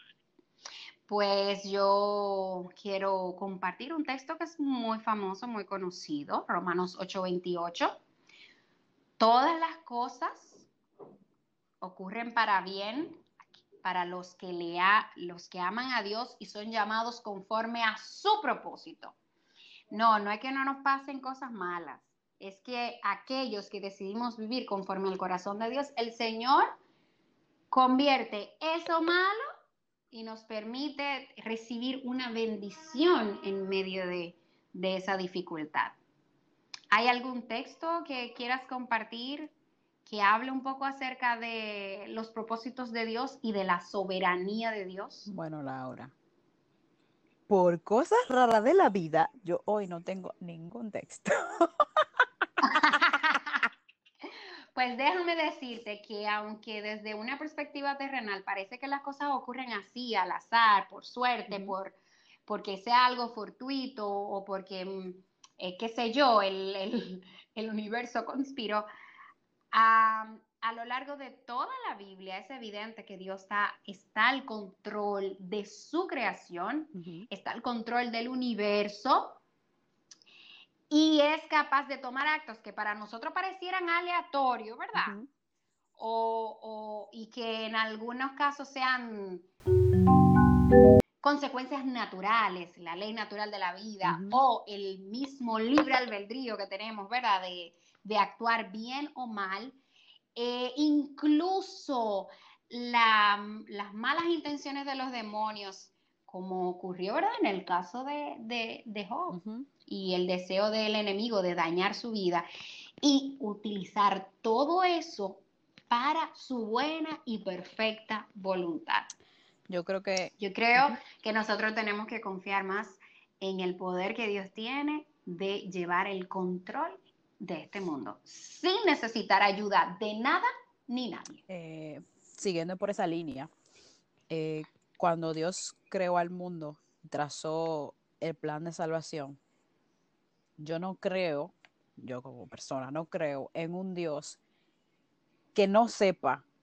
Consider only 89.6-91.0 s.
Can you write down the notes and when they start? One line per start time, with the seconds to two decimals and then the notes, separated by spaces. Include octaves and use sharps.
89.66 F#2 A#2 F#4
89.93 F#3
90.07 C#3 B3 D4 G5 C6
90.34 D2 B3 G#5 C6 F#6
90.70 A3 C4 G4 B4 G5 A6
90.84 G#2 G4 D#5